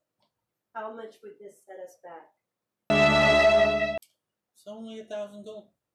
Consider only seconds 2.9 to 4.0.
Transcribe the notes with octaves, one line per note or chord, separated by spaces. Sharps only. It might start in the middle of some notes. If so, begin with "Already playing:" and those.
Already playing: D2 D3 G#3 D4 E5